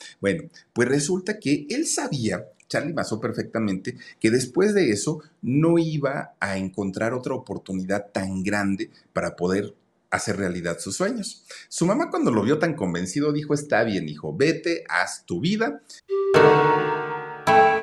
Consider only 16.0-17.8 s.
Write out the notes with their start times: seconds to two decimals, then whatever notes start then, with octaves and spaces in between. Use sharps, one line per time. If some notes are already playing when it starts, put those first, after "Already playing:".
16.09 G4
16.34 D3 D#3 A3 F#4 A#5
17.47 A3 E4 G5